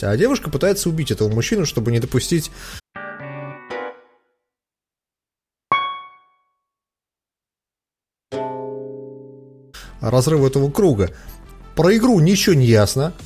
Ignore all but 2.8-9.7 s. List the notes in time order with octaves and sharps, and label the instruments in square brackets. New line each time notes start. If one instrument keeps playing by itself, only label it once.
[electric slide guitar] D3 G#3 A#3 [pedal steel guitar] G4 [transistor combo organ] D5
[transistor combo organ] C#3 D5 [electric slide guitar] B3 F#4 [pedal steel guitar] D4 G4
[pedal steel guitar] C4 D#4 [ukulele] F4 A#4 B4 [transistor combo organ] D5 F#5 G#5
[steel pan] C#6
[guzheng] C3 G#3 D4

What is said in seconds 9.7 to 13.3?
разрыва этого круга. Про игру ничего не ясно.